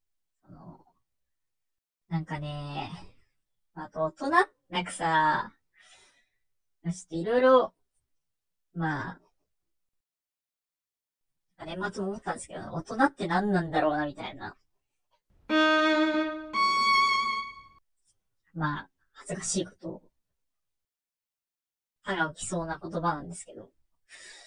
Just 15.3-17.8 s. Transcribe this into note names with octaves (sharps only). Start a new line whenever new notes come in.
D#4
C#6